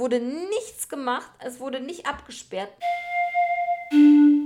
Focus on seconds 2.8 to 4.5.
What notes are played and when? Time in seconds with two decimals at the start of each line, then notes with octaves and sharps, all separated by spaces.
2.82 F5
3.91 D4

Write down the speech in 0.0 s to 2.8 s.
wurde nichts gemacht. Es wurde nicht abgesperrt.